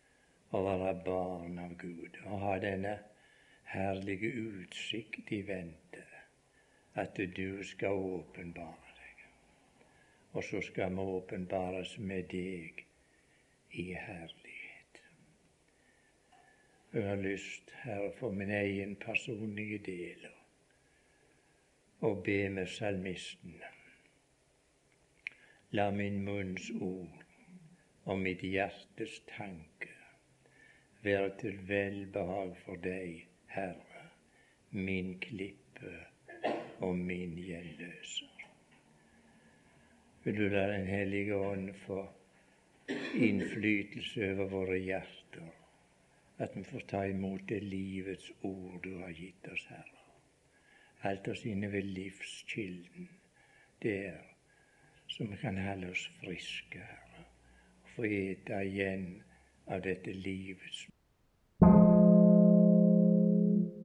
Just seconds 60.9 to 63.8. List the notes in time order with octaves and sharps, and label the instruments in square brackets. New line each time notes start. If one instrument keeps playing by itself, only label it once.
[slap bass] F3 G#3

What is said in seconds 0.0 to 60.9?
å være barn av Gud og ha denne herlige utsikt i vente, at du skal åpenbare deg. Og så skal vi åpenbares med deg i herlighet. Jeg har lyst, Herre, for min egen personlige del å be med salmisten. La min munns ord og mitt hjertes tanke være til velbehag for deg Herre, min klippe og min gjenløser. Vil du la Den hellige ånd få innflytelse over våre hjerter, at vi får ta imot det livets ord du har gitt oss, Herre. Alt oss inne ved livskilden, der som vi kan holde oss friske, Herre, og få ete igjen av dette livets